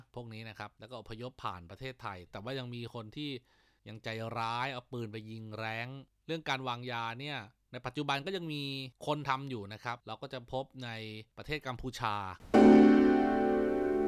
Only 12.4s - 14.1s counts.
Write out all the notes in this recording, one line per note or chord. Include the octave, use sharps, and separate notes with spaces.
A3 C4 D4 F#4 G4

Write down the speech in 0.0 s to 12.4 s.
พวกนี้นะครับ แล้วก็อพยพผ่านประเทศไทย แต่ว่ายังมีคนที่ยังใจร้ายเอาปืนไปยิงแร้งเรื่องการวางยาเนี่ยในปัจจุบันก็ยังมีคนทำอยู่นะครับ เราก็จะพบในประเทศกัมพูชา